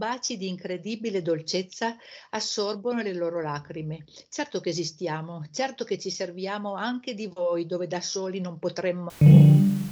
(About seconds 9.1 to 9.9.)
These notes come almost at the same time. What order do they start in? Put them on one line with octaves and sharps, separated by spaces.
D3 F3 G3